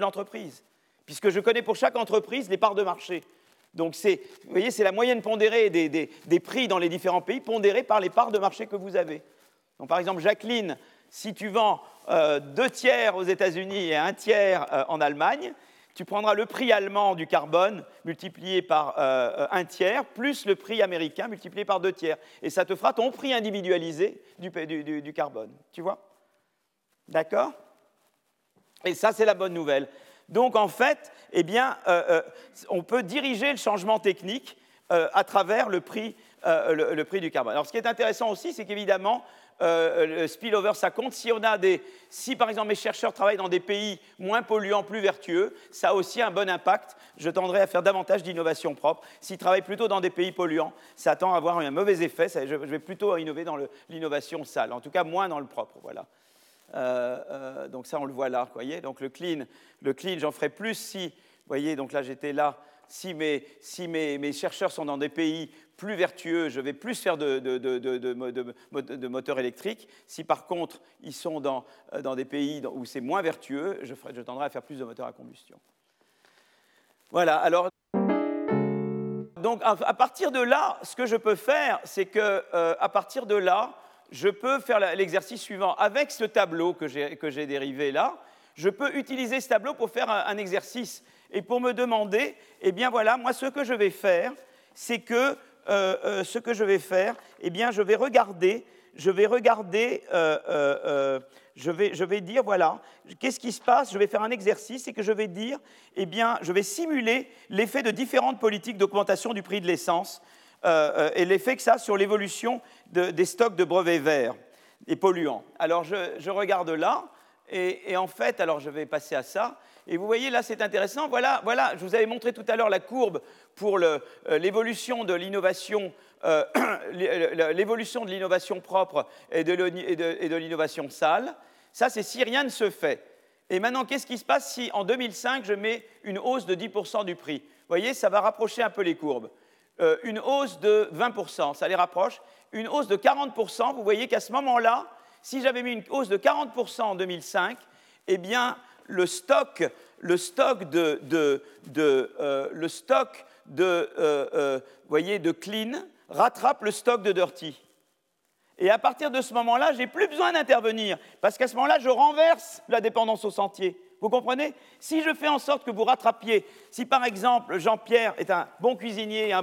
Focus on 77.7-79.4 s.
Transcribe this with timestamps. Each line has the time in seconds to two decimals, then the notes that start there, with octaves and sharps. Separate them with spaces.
77.94 G3 A#3 C4
78.09 D4 E4 G#4 D#5
78.48 C#3 G#3 F#4 A4